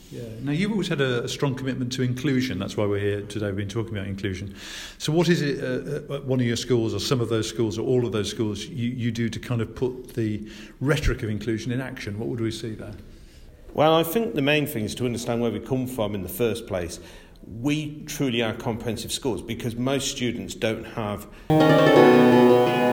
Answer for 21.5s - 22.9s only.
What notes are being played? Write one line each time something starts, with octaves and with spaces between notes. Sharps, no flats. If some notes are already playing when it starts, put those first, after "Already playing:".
Already playing: D#3 G5
C#4 D#5
D5
C#4 C5
A4
B2
B3
B2
B2
G#3 G#4